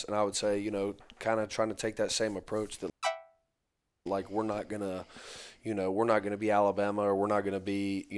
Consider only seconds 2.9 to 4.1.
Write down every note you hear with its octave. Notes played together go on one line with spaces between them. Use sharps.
E5 F#5 G5 B5 D6 E6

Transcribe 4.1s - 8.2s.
like we're not gonna. You know, we're not going to be Alabama or we're not going to be, you